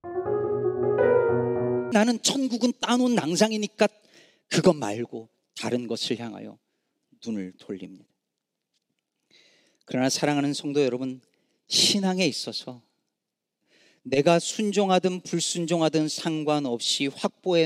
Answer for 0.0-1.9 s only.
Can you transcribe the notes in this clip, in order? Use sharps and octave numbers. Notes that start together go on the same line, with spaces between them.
F4
F#4
B2 G#4
G#4
B2
F#4
B2
G#4
B4
B2 A#4
B2
B2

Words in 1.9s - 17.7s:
나는 천국은 따놓은 낭상이니까 그것 말고 다른 것을 향하여 눈을 돌립니다. 그러나 사랑하는 성도 여러분, 신앙에 있어서 내가 순종하든 불순종하든 상관없이 확보해